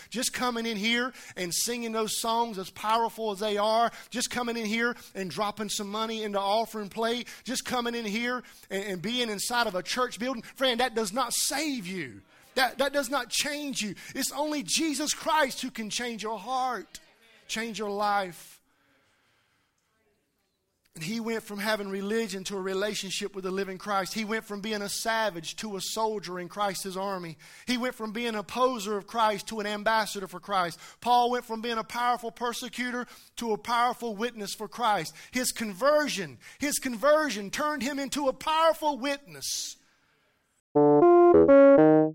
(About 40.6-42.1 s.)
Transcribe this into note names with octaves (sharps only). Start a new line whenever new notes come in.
D3
F4
E2
C#4
D#3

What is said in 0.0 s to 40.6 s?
Just coming in here and singing those songs as powerful as they are, just coming in here and dropping some money into offering plate, just coming in here and, and being inside of a church building, friend, that does not save you. That, that does not change you. It's only Jesus Christ who can change your heart change your life. And he went from having religion to a relationship with the living Christ. He went from being a savage to a soldier in Christ's army. He went from being an opposer of Christ to an ambassador for Christ. Paul went from being a powerful persecutor to a powerful witness for Christ. His conversion, his conversion turned him into a powerful witness.